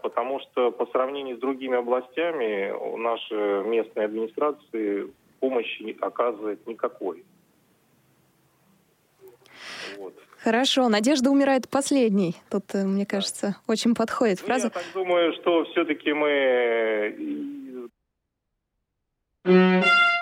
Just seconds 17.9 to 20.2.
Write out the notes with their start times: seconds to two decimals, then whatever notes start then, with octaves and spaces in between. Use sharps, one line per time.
19.47 F#3
19.84 F5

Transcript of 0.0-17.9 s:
потому что по сравнению с другими областями наши местные администрации помощи оказывает никакой. Вот. Хорошо, надежда умирает последней. Тут, э, мне кажется, очень подходит фраза. Ну, я так думаю, что все-таки мы